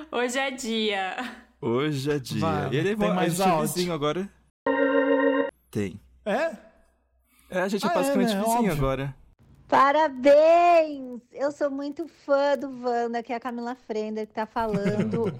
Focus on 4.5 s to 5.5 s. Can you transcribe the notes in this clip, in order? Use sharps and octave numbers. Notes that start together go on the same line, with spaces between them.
C#4 A#4 C5 A#5